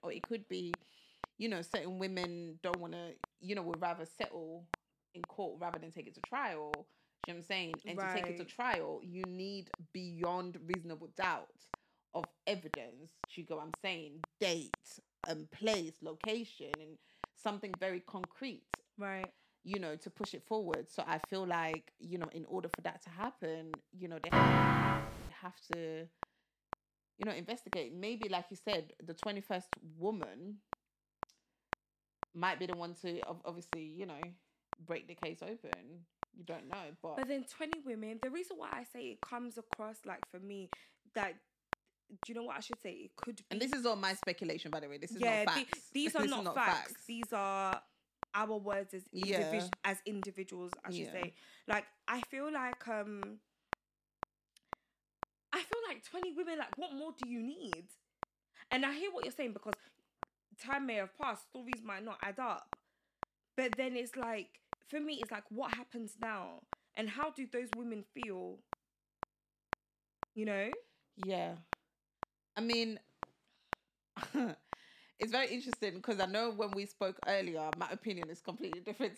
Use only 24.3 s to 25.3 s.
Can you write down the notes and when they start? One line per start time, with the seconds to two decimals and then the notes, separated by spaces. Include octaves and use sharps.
24.32 C#2 F#2 A2 B3 D#4 B5